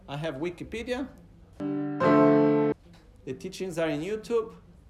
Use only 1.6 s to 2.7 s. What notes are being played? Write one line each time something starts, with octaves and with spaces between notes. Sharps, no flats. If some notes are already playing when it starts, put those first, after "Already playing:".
Already playing: D3 G3
D3 F3 A3 C5 C6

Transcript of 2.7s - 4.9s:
the teachings are in YouTube,